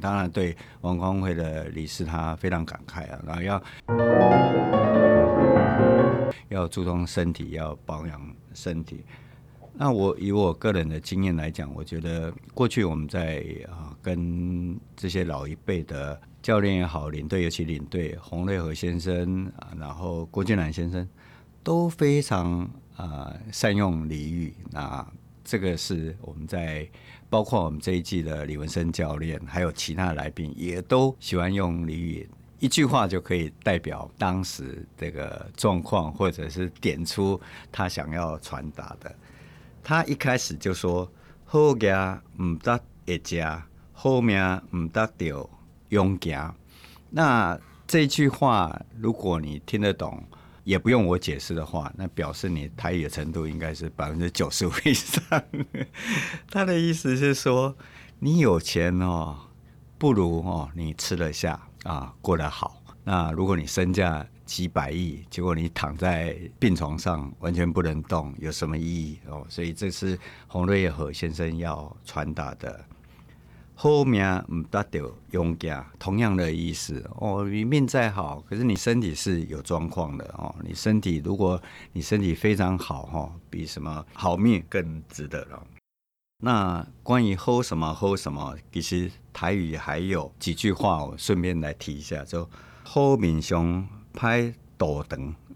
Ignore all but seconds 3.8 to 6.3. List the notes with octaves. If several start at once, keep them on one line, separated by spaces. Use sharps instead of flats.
A#2 A#4
D5
F#3 B3 D#4 D#5
G#5
C3 F5
E3 G#3 B3
A2 C#5
D#5
F3 A3 D4 D5
C#5
E2
C#3 E3 A3 C4
C2
A#2 G3 C4
C3 C#5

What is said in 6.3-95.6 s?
要注重身体，要保养身体。那我以我个人的经验来讲，我觉得过去我们在啊跟这些老一辈的教练也好，领队尤其领队洪瑞和先生啊，然后郭俊南先生。都非常啊、呃、善用俚语，那这个是我们在包括我们这一季的李文生教练，还有其他来宾也都喜欢用俚语，一句话就可以代表当时这个状况，或者是点出他想要传达的。他一开始就说：“好嘢唔得一家，好命唔得掉勇家。”那这句话，如果你听得懂。也不用我解释的话，那表示你台语的程度应该是百分之九十五以上。他的意思是说，你有钱哦，不如哦你吃得下啊，过得好。那如果你身价几百亿，结果你躺在病床上完全不能动，有什么意义哦？所以这是洪瑞和先生要传达的。好命唔得到勇家，同样的意思哦。你命再好，可是你身体是有状况的哦。你身体，如果你身体非常好哈，比什么好命更值得了。那关于好什么好什么，其实台语还有几句话，我顺便来提一下，就好面相拍斗灯，